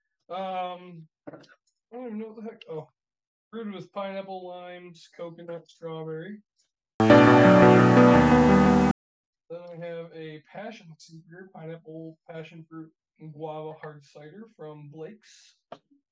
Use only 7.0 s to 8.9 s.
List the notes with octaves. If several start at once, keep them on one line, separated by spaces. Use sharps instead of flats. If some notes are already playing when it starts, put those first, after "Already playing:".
Already playing: A2
B2 D4 D5
B2
F#3
B2
B2
B3
D#2
B3
G3
B3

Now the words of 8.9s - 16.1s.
Then I have a passion seeker, pineapple, passion fruit, and guava hard cider from Blake's.